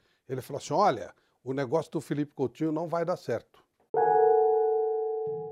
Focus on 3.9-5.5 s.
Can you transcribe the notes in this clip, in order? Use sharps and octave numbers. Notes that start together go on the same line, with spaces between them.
A4 A#4 F#5 G#5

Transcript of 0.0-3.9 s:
Ele falou assim: olha, o negócio do Felipe Coutinho não vai dar certo.